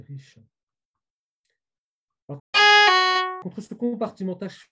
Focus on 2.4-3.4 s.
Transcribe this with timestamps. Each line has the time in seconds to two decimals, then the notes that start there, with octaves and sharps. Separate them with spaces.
2.54 G#4
2.88 F#4